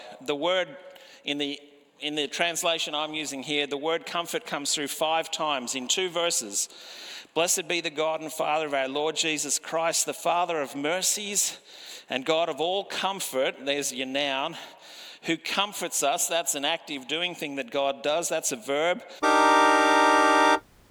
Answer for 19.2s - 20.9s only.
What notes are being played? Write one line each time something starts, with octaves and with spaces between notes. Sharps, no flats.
D4 D#4 G4 A#4 A#5 D6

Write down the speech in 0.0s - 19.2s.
the word in the, in the translation I'm using here, the word comfort comes through five times in two verses. Blessed be the God and Father of our Lord Jesus Christ, the Father of mercies and God of all comfort. There's your noun who comforts us. That's an active doing thing that God does. That's a verb.